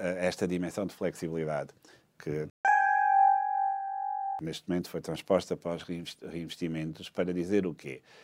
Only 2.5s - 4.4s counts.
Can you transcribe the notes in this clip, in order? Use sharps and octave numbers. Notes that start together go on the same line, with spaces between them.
G5 G#5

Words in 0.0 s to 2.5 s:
esta dimensão de flexibilidade que